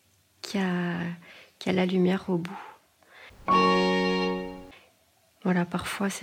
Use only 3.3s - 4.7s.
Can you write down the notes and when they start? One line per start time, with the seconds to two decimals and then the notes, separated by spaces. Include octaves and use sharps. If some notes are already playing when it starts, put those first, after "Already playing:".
3.48 F#3 C#4 A#4 C#6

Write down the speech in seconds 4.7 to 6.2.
Voilà, parfois